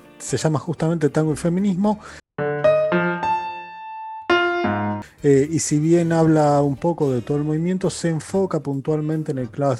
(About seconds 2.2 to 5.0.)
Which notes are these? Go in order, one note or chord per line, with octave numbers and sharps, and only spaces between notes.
D3
D#5
F3
A5
F4
G#2